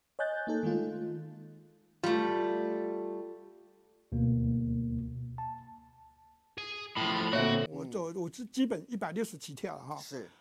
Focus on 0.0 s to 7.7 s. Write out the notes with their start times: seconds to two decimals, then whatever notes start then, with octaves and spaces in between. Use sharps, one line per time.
0.19 C#5 D#5 G#5 F#6 G6 A6
0.47 A#3 D#4 A4
0.63 D#3 G#3 A3 F4
2.04 G3 A3 F4
4.12 D2 B2 A#3
5.38 A5
6.58 G#4
6.97 A2 F3 B5
7.33 A#2 D3 A#3 C4 F#4 C#5 E5